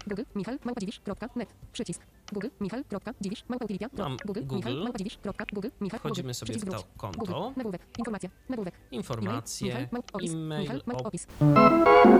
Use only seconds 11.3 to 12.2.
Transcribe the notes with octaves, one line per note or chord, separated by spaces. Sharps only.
D3
G#3 B3 E5 C6 E6
E4
G#4 B4 F5 C#6
G#3 A#3 C4 F4 F#4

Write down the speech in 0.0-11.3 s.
Google. Michal. Małpadziwisz.net. Przycisk. Google. Michal. Dziwisz. Małpa utility. Mam Google. Google. Michal. Małpadziwisz. Google. Michal. Wchodzimy Google. sobie w to konto. Google. Nagłówek. Informacja. Nagłówek. Informacje, Mał- opis. e-mail, Michal, opis.